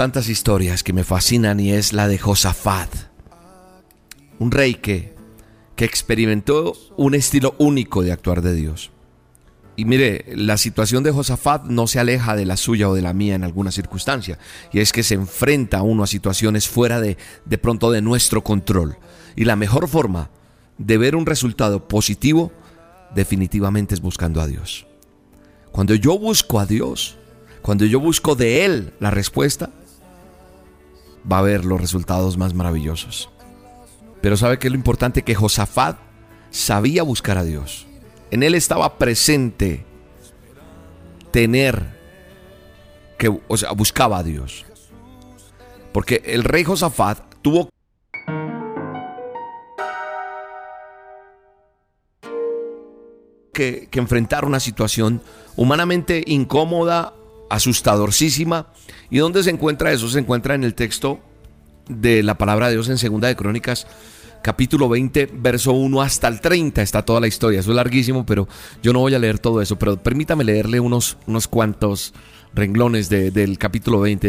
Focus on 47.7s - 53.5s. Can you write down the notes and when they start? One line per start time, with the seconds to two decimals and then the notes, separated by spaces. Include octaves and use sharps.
48.14 C#7
48.28 D#3
48.47 A#3
48.60 A4
48.76 G#1
48.94 F#5
49.17 B4
49.35 A#5
49.78 G4 D#5 F#5 A#5 E6 F#6
52.23 G#3 A#3 D4 F4 A#4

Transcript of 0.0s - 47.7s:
tantas historias que me fascinan y es la de Josafat, un rey que, que experimentó un estilo único de actuar de Dios. Y mire, la situación de Josafat no se aleja de la suya o de la mía en alguna circunstancia. Y es que se enfrenta uno a situaciones fuera de, de pronto de nuestro control. Y la mejor forma de ver un resultado positivo definitivamente es buscando a Dios. Cuando yo busco a Dios, cuando yo busco de Él la respuesta, va a ver los resultados más maravillosos. Pero ¿sabe qué es lo importante? Que Josafat sabía buscar a Dios. En él estaba presente tener que, buscaba a Dios. Porque el rey Josafat tuvo